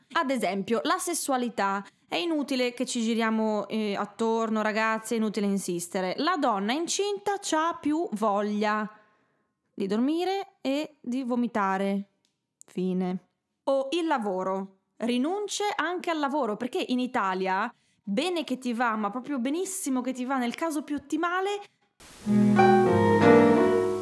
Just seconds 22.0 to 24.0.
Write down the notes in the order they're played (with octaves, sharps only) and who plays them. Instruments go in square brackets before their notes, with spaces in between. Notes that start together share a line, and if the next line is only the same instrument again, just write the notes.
[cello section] B2 G#3
[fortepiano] F#4 G5
[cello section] G#2 A#4 [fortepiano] F3
[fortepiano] E3 A#3 D4
E4 F#4